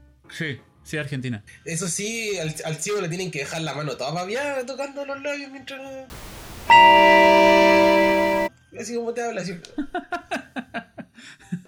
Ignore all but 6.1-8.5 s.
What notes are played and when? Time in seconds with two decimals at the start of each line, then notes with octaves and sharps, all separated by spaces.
6.70 G3 E4 D5 A#5 B6 F7